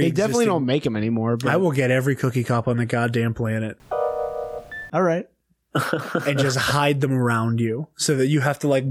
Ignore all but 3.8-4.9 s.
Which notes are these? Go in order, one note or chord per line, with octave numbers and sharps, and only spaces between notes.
A#4 B4 D5 D#5 F5 F#5
A6